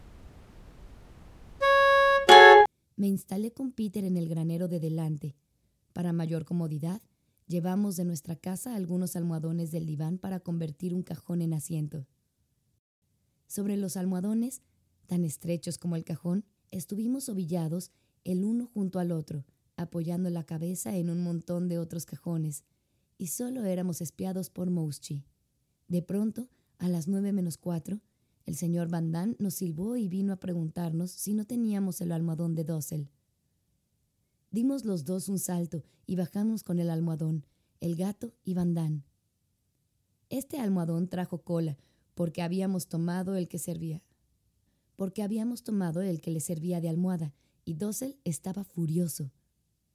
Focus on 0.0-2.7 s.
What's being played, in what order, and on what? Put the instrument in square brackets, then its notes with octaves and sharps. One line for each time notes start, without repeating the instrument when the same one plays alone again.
[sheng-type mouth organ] C#5
[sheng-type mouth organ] F#4 A4 C#5 [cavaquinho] G#4 G#5